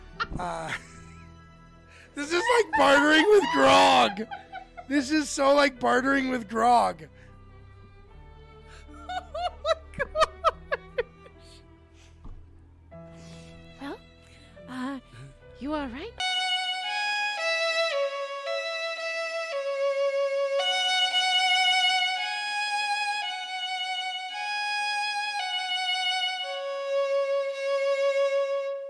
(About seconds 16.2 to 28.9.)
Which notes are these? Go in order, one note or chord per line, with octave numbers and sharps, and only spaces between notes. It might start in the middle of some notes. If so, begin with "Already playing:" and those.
Already playing: F#5
G#5
E5
C#5
E5
E5
C#5
F#5
F#5
G#5
F#5
G#5
F#5
C#5
C#5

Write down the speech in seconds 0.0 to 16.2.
Uh, this is like bartering with Grog. This is so like bartering with Grog. oh my god! well, uh, you are right.